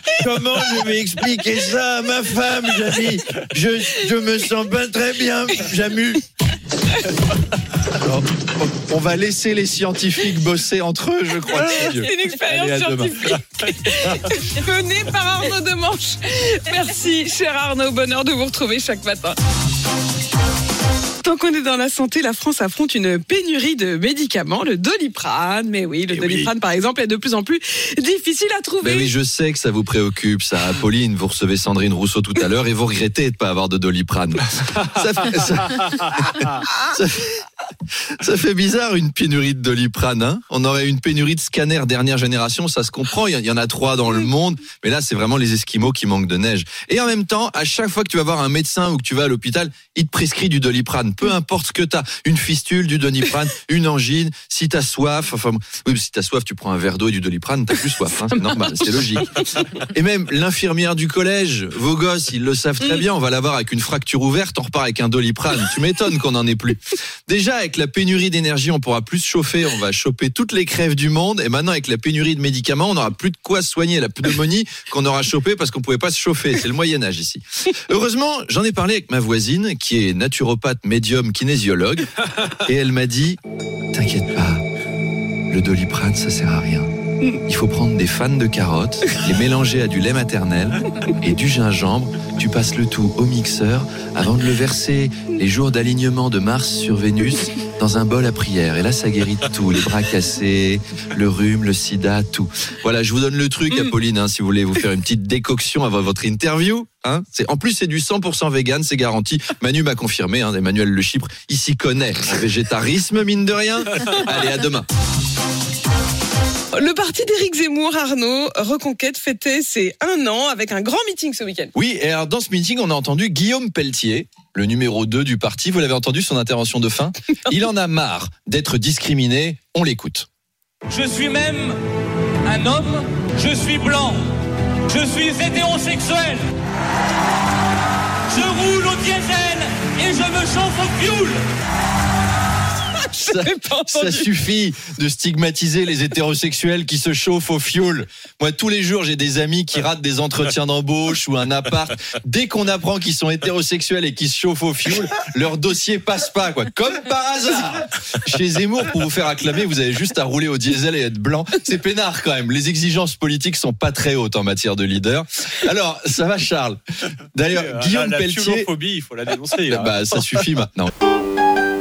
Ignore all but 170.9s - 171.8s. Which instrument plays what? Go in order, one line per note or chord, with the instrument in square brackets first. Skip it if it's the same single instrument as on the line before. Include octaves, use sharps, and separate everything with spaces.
[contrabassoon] G#2 [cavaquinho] G4
[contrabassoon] G2
[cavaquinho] G#5
G5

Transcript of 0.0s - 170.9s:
Comment je vais expliquer ça à ma femme, Jamy je, je me sens pas très bien, Jamy. Alors, on- va laisser les scientifiques bosser entre eux, je crois. que c'est une expérience Allez, scientifique menée par Arnaud Demanche. Merci, cher Arnaud. Bonheur de vous retrouver chaque matin. Tant qu'on est dans la santé, la France affronte une pénurie de médicaments, le doliprane. Mais oui, le Eh doliprane, par exemple, est de plus en plus difficile à trouver. Ben oui, je sais que ça vous préoccupe, ça. Apolline, vous recevez Sandrine Rousseau tout à l'heure et vous regrettez de ne pas avoir de doliprane. Ça fait, ça- ça fait- ça fait bizarre une pénurie de doliprane. Hein On aurait une pénurie de scanners dernière génération, ça se comprend. Il y- en a trois dans le monde, mais là, c'est vraiment les Esquimaux qui manquent de neige. Et en même temps, à chaque fois que tu vas voir un médecin ou que tu vas à l'hôpital, il te prescrit du doliprane. Peu importe ce que tu as, une fistule, du doliprane, une angine, si tu as soif, enfin, oui, si tu as soif, tu prends un verre d'eau et du doliprane, t'as plus soif, hein, c'est normal, c'est logique. Et même l'infirmière du collège, vos gosses, ils le savent très bien, on va l'avoir avec une fracture ouverte, on repart avec un doliprane. Tu m'étonnes qu'on en ait plus. Déjà, avec la pénurie d'énergie, on pourra plus chauffer, on va choper toutes les crèves du monde. Et maintenant, avec la pénurie de médicaments, on n'aura plus de quoi soigner la pneumonie qu'on aura chopée parce qu'on pouvait pas se chauffer. C'est le Moyen Âge ici. Heureusement, j'en ai parlé avec ma voisine, qui est naturopathe, médium, kinésiologue, et elle m'a dit, t'inquiète pas, le doliprane, ça sert à rien. Il faut prendre des fans de carottes, les mélanger à du lait maternel et du gingembre. Tu passes le tout au mixeur avant de le verser les jours d'alignement de Mars sur Vénus dans un bol à prière. Et là, ça guérit tout. Les bras cassés, le rhume, le sida, tout. Voilà, je vous donne le truc, Apolline, hein, si vous voulez vous faire une petite décoction avant votre interview. Hein. C'est, en plus, c'est du 100% vegan, c'est garanti. Manu m'a confirmé, hein, Emmanuel Le Chypre, il s'y connaît en végétarisme, mine de rien. Allez, à demain. Le parti d'Éric Zemmour, Arnaud, Reconquête, fêtait ses un an avec un grand meeting ce week-end. Oui, et alors dans ce meeting, on a entendu Guillaume Pelletier, le numéro 2 du parti. Vous l'avez entendu, son intervention de fin? Il en a marre d'être discriminé. On l'écoute. Je suis même un homme, je suis blanc, je suis hétérosexuel. Je roule au diesel et je me chauffe au fioul. Ça, suffit de stigmatiser les hétérosexuels qui se chauffent au fioul. Moi, tous les jours, j'ai des amis qui ratent des entretiens d'embauche ou un appart. Dès qu'on apprend qu'ils sont hétérosexuels et qu'ils se chauffent au fioul, leur dossier passe pas, quoi. Comme par hasard. Chez Zemmour, pour vous faire acclamer, vous avez juste à rouler au diesel et être blanc. C'est peinard, quand même. Les exigences politiques sont pas très hautes en matière de leader. Alors, ça va, Charles. D'ailleurs, Guillaume Euh, la, la Pelletier. il faut la dénoncer. là. Bah, ça suffit maintenant.